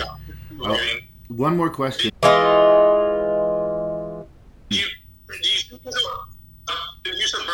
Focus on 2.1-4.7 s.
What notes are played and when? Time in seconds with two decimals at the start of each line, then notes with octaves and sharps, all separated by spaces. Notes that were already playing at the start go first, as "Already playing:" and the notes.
2.23 E3 G#3 F4 D#5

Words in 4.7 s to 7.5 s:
Did you did you uh, did you